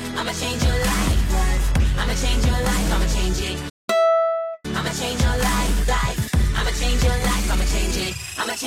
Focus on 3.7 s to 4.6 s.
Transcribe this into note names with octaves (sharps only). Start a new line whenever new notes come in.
E5